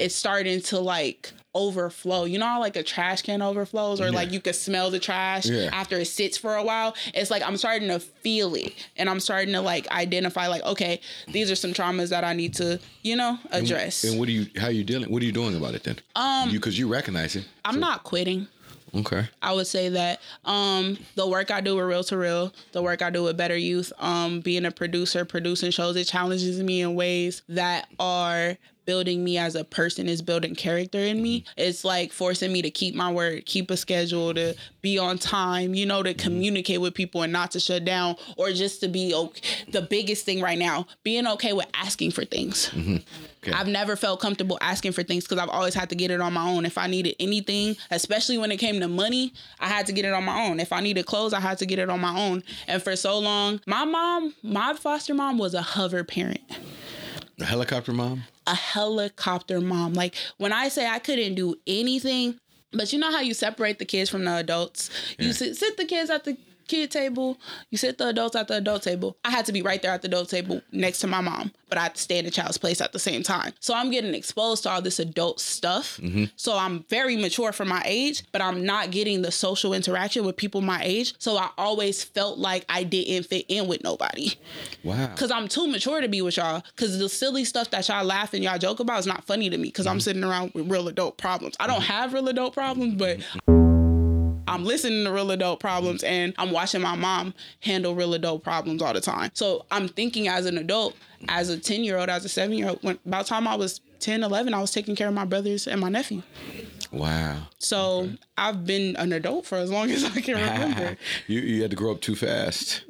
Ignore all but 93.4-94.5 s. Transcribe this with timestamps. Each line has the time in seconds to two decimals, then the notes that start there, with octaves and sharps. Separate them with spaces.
93.48 E2